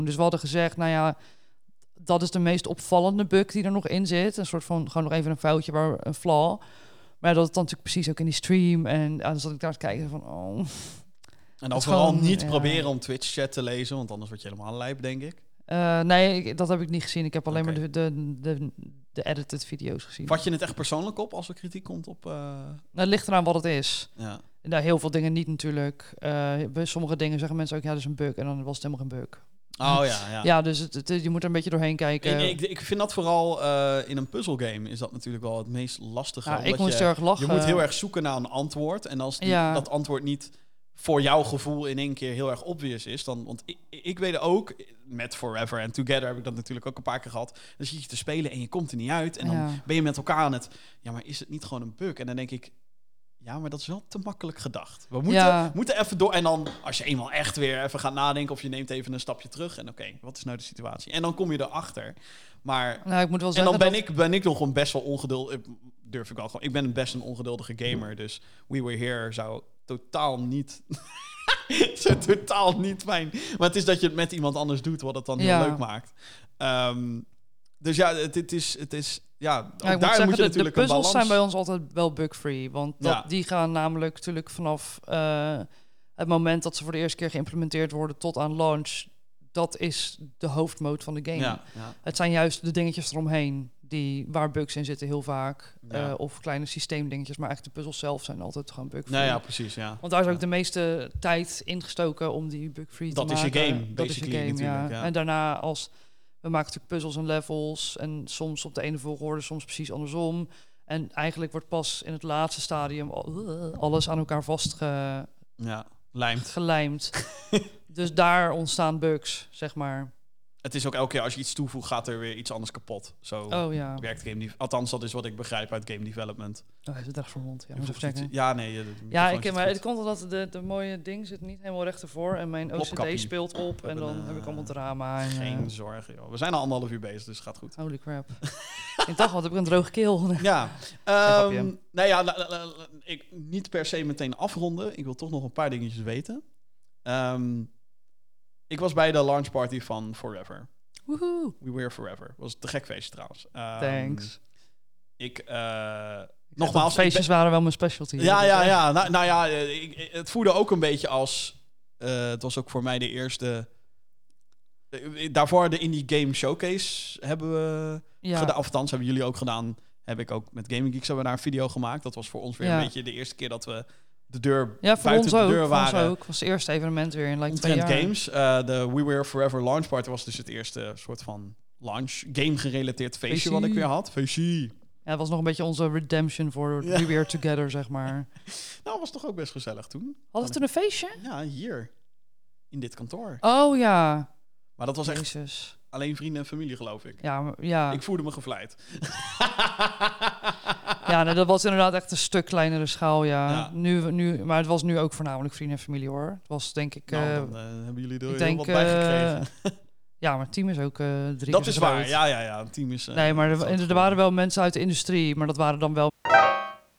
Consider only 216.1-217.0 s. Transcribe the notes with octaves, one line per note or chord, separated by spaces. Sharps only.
C#5 D#5 E5 G5 A#5